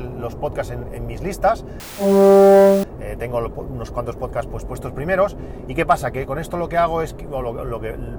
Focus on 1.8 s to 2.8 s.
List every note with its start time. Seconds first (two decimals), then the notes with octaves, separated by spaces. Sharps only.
2.00 G3